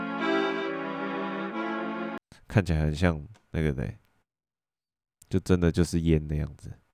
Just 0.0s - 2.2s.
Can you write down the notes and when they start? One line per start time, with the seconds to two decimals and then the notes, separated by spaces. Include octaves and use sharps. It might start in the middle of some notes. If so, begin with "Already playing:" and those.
Already playing: F3 A3 C#4
0.20 E4 G4
0.65 E3 G3 C#4
1.54 F3 A3 C#4 E4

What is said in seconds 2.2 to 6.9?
看起来很像那个的，就真的就是烟的样子。